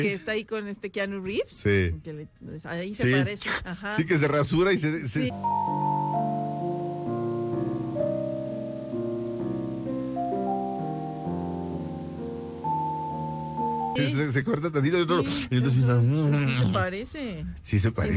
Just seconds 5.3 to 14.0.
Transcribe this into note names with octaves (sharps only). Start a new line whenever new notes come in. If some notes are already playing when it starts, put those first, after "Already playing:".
Already playing: G1 G2 D3 F5
A#5
A5
G1
A5
A3 F5
F3
A#2
C2
D5
C2 D#5
A3
A#2
C2
C4
F5
G3
G5
D#3
F2
D#2
A#3
D#3 A5
D#2
A#3 A5
G5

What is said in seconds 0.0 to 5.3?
que está ahí con este Keanu Reeves. Sí. que le- ahí se Sí. parece. Ajá. Sí, que se rasura y se, se, Sí.